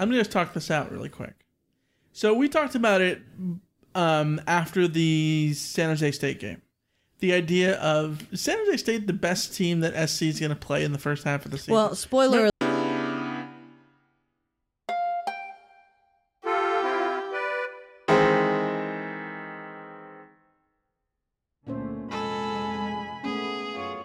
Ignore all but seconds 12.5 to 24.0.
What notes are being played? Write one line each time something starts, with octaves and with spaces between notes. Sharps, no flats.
C#3 B3 D4 E4 G4
F5
G5
F4 G4 A4
C4 E4 F4
B4 D5
D#3 E3 G#3 C4
C#2 A#2 D3 A3 C#4 C5
F1 F2 G#3 A4 G#5 B5
A3 B3 C#4 G#4
F#2 F4 C#5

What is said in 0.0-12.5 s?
I'm gonna just talk this out really quick. So we talked about it um, after the San Jose State game. The idea of San Jose State the best team that SC is going to play in the first half of the season. Well, spoiler No.